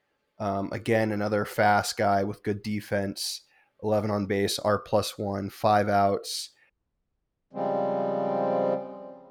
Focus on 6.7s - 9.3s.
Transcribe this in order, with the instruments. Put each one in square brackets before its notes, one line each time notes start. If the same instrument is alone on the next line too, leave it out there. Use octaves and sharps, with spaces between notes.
[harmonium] C#3 F3 G3 G#3 C4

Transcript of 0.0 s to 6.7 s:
Um, again, another fast guy with good defense, 11 on base, R plus one, five outs.